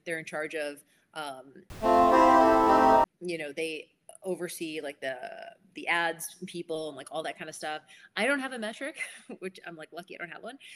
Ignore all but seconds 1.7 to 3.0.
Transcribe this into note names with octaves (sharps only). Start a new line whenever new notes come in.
A3 C4 F4
C4 E4 G4 C5
C4 E4 A4
A3 C4 D#4 G4